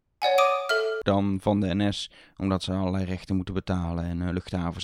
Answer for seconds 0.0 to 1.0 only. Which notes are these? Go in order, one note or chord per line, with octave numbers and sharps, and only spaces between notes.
C#5 D5 F#5 G#5
D6 D#6 D7 D#7
A4 E5 F6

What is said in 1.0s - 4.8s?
dan van de NS. Omdat ze allerlei rechten moeten betalen. En eh, luchthavens